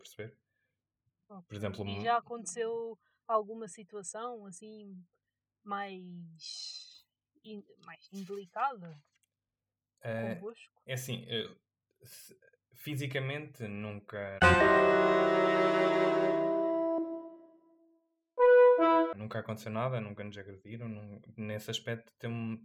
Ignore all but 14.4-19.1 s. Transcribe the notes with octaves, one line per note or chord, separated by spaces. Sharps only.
F2 F3 F#3 C5 F#5
D#3 F#3 E4 G4 D#5 A#6
B4
E4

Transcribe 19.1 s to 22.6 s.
nunca aconteceu nada, nunca nos agrediram, nun- nesse aspecto tem-